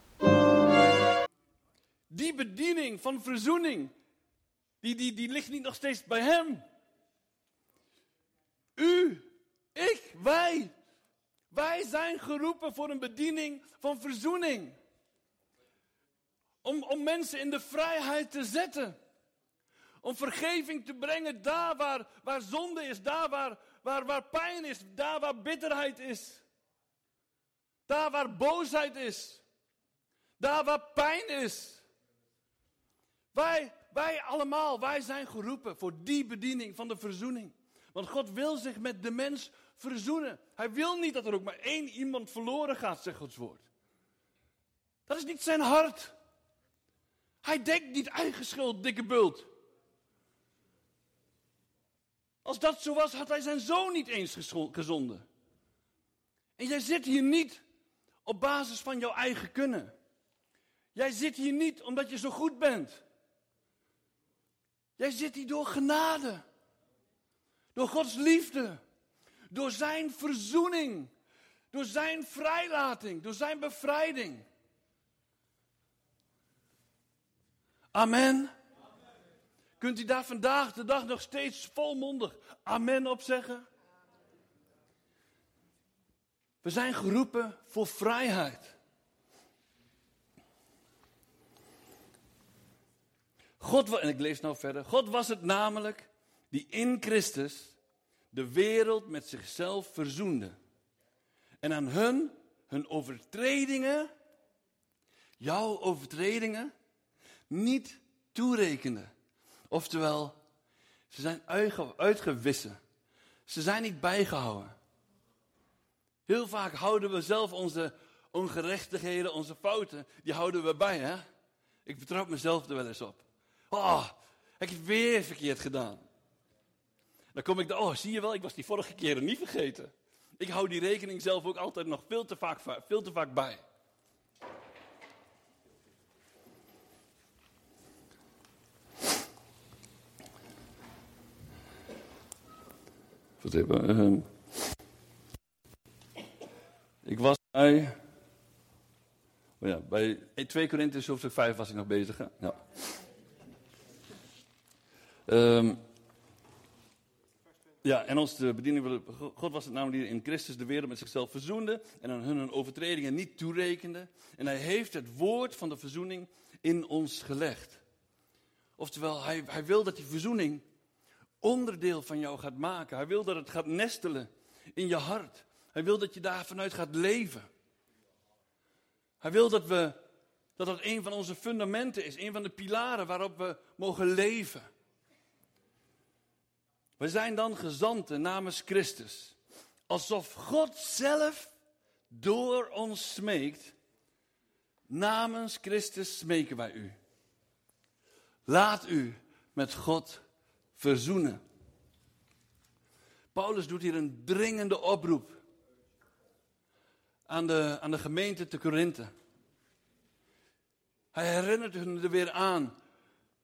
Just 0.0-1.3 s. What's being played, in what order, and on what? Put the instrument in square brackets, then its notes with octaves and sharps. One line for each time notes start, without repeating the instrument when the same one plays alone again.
[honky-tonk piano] G#1 G3 [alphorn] D4 [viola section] C5
[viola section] B4 C#5 D5 [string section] F5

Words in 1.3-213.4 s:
Die bediening van verzoening, die, die, die ligt niet nog steeds bij hem. U, ik, wij. Wij zijn geroepen voor een bediening van verzoening. Om, om mensen in de vrijheid te zetten. Om vergeving te brengen daar waar, waar zonde is, daar waar, waar, waar pijn is, daar waar bitterheid is. Daar waar boosheid is. Daar waar pijn is. Wij, wij allemaal, wij zijn geroepen voor die bediening van de verzoening. Want God wil zich met de mens verzoenen. Hij wil niet dat er ook maar één iemand verloren gaat, zegt Gods woord. Dat is niet zijn hart. Hij denkt niet eigen schuld, dikke bult. Als dat zo was, had hij zijn zoon niet eens gezonden. En jij zit hier niet op basis van jouw eigen kunnen. Jij zit hier niet omdat je zo goed bent. Jij zit hier door genade. Door Gods liefde. Door zijn verzoening. Door zijn vrijlating. Door zijn bevrijding. Amen. Kunt u daar vandaag de dag nog steeds volmondig amen op zeggen? We zijn geroepen voor vrijheid. God, en ik lees nou verder. God was het namelijk die in Christus de wereld met zichzelf verzoende. En aan hun, hun overtredingen, jouw overtredingen, niet toerekende. Oftewel, ze zijn uitgewissen. Ze zijn niet bijgehouden. Heel vaak houden we zelf onze ongerechtigheden, onze fouten, die houden we bij. Hè? Ik betrap mezelf er wel eens op. Oh, ik heb weer verkeerd gedaan. Dan kom ik, oh zie je wel, ik was die vorige keren niet vergeten. Ik hou die rekening zelf ook altijd nog veel te vaak, veel te vaak bij. Wat uh, Ik was bij. Oh ja, bij 2 Corinthians hoofdstuk 5 was ik nog bezig. Ja. Um, ja, en ons de bediening God was het namelijk die in Christus de wereld met zichzelf verzoende en aan hun overtredingen niet toerekende. En hij heeft het woord van de verzoening in ons gelegd. Oftewel, hij, hij wil dat die verzoening onderdeel van jou gaat maken. Hij wil dat het gaat nestelen in je hart. Hij wil dat je daar vanuit gaat leven. Hij wil dat we, dat dat een van onze fundamenten is, een van de pilaren waarop we mogen leven. We zijn dan gezanten namens Christus. Alsof God zelf door ons smeekt. Namens Christus smeken wij u. Laat u met God verzoenen. Paulus doet hier een dringende oproep aan de, aan de gemeente te Korinthe. Hij herinnert hun er weer aan,